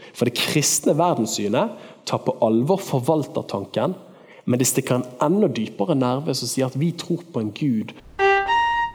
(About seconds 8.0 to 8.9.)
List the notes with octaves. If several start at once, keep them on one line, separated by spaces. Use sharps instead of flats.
G4
A#5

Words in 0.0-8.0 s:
For det kristne verdenssynet tar på alvor forvaltertanken, men det stikker en enda dypere nerve som sier at vi tror på en Gud